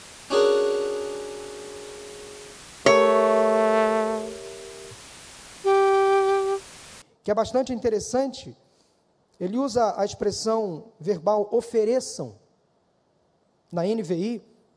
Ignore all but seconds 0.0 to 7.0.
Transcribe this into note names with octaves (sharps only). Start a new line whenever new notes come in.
C#4 D4 F#4 G#4 A#4
A3 G4 A#4 C#5 E5
G4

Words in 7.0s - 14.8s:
que é bastante interessante, ele usa a expressão verbal ofereçam na NVI,